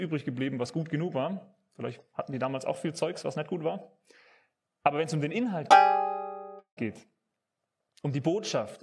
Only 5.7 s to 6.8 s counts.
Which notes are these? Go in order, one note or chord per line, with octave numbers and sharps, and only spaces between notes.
G3 G4 G#4